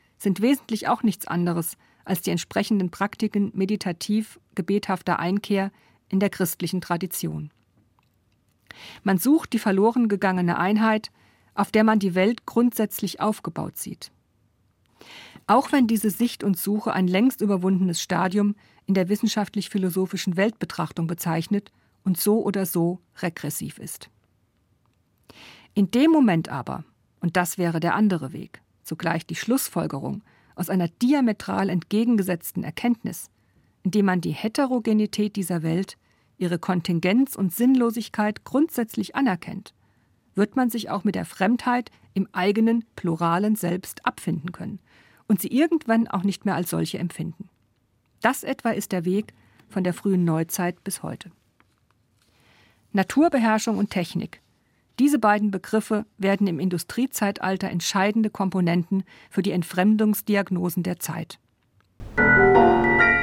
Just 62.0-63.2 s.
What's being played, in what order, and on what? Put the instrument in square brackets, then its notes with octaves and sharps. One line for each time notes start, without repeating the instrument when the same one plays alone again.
[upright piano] E1 [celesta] F#6 B6
[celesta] G4 F#5
[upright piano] F#1 F4 A#5
[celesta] B6
[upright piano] F6 A#6 D7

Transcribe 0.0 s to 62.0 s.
sind wesentlich auch nichts anderes als die entsprechenden Praktiken meditativ gebethafter Einkehr in der christlichen Tradition. Man sucht die verloren gegangene Einheit, auf der man die Welt grundsätzlich aufgebaut sieht. Auch wenn diese Sicht und Suche ein längst überwundenes Stadium in der wissenschaftlich-philosophischen Weltbetrachtung bezeichnet und so oder so regressiv ist. In dem Moment aber, und das wäre der andere Weg, zugleich die Schlussfolgerung aus einer diametral entgegengesetzten Erkenntnis, indem man die Heterogenität dieser Welt, ihre Kontingenz und Sinnlosigkeit grundsätzlich anerkennt, wird man sich auch mit der Fremdheit im eigenen pluralen Selbst abfinden können und sie irgendwann auch nicht mehr als solche empfinden. Das etwa ist der Weg von der frühen Neuzeit bis heute. Naturbeherrschung und Technik. Diese beiden Begriffe werden im Industriezeitalter entscheidende Komponenten für die Entfremdungsdiagnosen der Zeit.